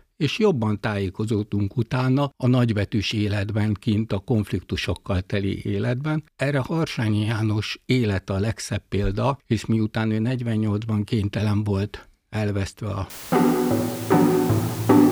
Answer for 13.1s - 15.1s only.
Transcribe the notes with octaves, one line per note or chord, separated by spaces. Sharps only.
E3 B3 D4 F#4
A2
E3 B3 D4 F#4
A2
E3 B3 D4 F#4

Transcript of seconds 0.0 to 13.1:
és jobban tájékozódtunk utána a nagybetűs életben, kint a konfliktusokkal teli életben. Erre Harsányi János élet a legszebb példa, és miután ő 48-ban kénytelen volt elvesztve a